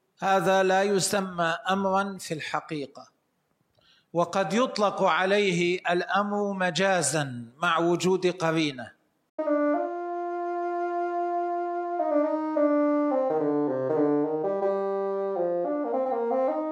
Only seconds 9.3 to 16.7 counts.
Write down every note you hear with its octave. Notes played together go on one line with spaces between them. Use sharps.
D#4
D4
F4
D#4
D4
D#4
D4
C4
D#3
D3
C3
D#3
D3
D#3
G3
G3
F3
D4
A#3
C4
C4
A#3
C4
D#4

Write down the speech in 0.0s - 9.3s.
هذا لا يسمى امرا في الحقيقة. وقد يطلق عليه الأمر مجازا مع وجود قرينة.